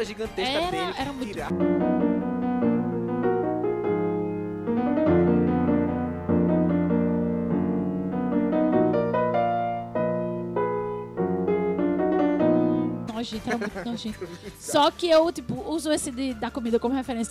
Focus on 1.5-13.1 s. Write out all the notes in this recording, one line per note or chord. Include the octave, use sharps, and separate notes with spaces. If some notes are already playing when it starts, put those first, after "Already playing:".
Already playing: F#2 F3
D4 F4
B3 D#4
A#3 D4
B3
B3
A#2 F3 A#3 D4
B3
A#3
B3
F#4 A#4
D#4 F#4
F4 G#4
G#2 F3 F4 G#4
A#3
B3
D4
D#4
F2 D3 F3 D4 F4
A#3
B3
A#3 D4
B3
F2 F3 A#3 D4
B3 D#4
D4 F4
A#3 D4
F#2 D3 F3
B3
A#3 D4
B3 D#4
A#2 F3 D#4 F#4
A#4 D5
B4 D#5
D5 F5
A#2 F3 B4 D#5
G#4 B4
F#2 F3 F#4 A#4
F4 G#4
D4 F4
D#4 F#4
F#4
D4 F4
A#2 F3 B3 D#4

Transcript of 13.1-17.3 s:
nojento, era muito nojento. Só que eu, tipo, uso esse de, da comida como referência.